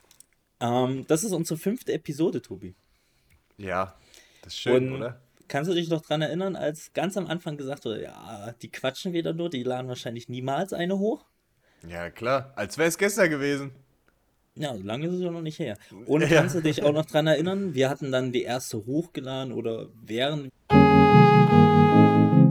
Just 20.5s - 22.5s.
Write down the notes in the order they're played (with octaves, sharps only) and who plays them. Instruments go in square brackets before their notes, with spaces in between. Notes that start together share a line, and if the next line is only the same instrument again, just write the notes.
[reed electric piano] F2 D3 G3 A#3 C#4 [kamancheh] G#4
[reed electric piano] C3 D#3 F#3 A3
[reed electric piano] G2 D#3 G3 A#3 [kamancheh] G#4
[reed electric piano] A2 E3 A3 C4 D#4
C#3 E3 G#3 C4